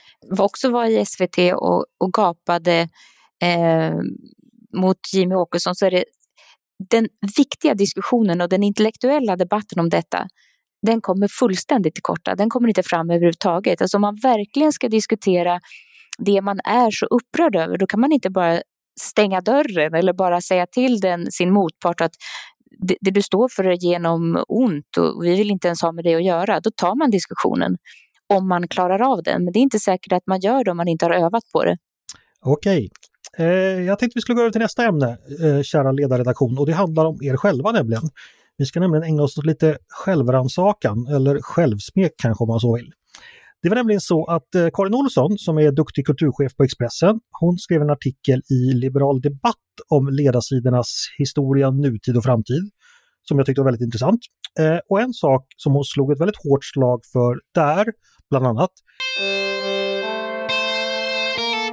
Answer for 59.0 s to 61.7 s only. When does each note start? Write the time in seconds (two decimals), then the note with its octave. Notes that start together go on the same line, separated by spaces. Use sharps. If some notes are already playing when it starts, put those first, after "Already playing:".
Already playing: C5
59.18 G3
59.62 G3
60.06 A3
60.50 C5
61.38 A#3 A#4
61.53 A4